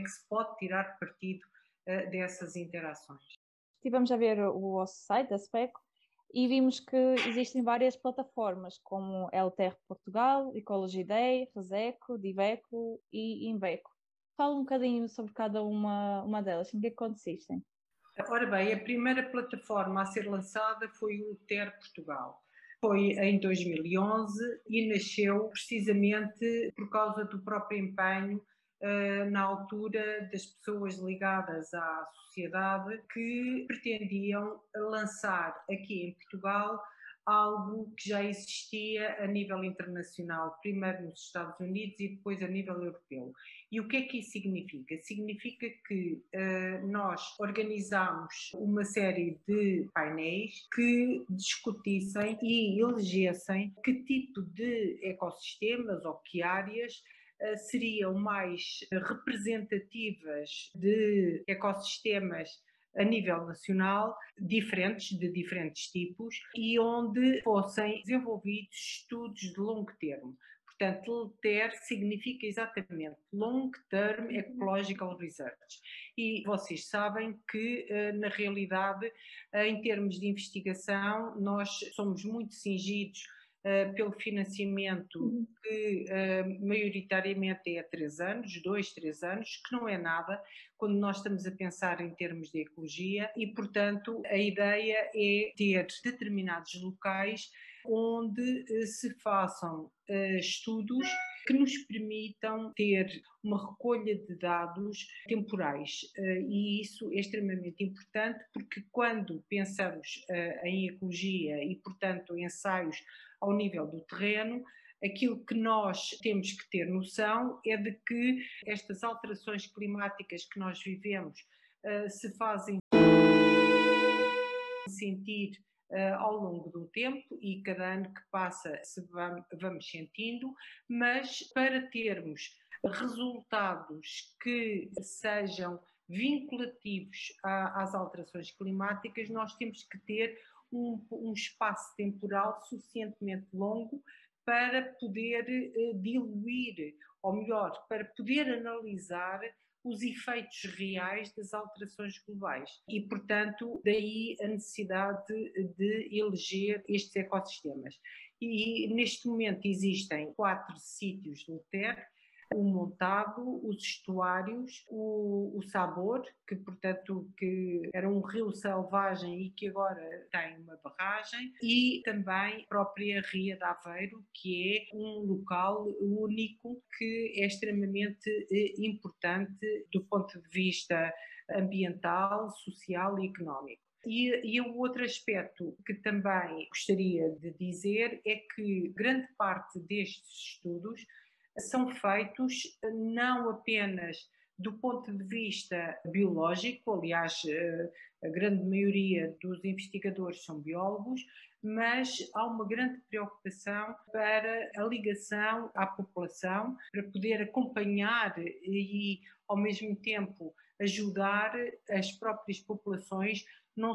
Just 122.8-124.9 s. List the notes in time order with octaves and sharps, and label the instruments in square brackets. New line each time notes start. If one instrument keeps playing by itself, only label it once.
[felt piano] D#3 E3 A3 [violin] B4